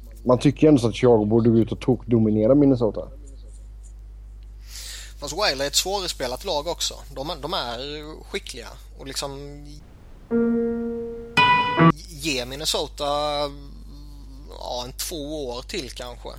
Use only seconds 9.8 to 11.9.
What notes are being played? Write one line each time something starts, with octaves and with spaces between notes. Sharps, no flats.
A#3
B4
E3 E4